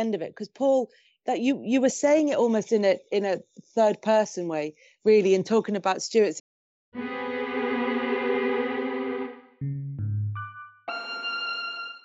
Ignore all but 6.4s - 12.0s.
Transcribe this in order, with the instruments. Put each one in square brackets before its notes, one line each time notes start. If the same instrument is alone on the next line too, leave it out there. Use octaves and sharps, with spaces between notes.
[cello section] B3 C4 G4 G#4 B4
[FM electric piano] C#3
G#2
D6 F#6
[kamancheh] F6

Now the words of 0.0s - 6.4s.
end of it. Because Paul, that you you were saying it almost in a in a third person way, really, and talking about Stuart's